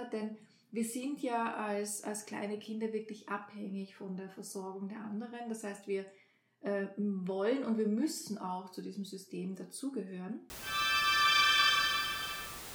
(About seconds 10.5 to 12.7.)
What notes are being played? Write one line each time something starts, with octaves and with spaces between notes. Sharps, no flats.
D6 E6 G6 A6